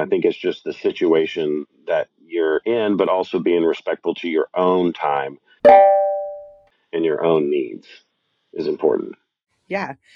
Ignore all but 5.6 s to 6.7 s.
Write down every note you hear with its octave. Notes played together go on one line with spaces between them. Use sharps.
D5 G5